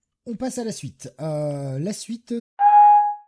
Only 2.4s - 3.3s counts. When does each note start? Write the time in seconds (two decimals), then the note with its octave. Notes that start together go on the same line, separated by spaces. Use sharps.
2.60 G#5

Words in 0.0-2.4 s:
on passe à la suite. Euh, la suite,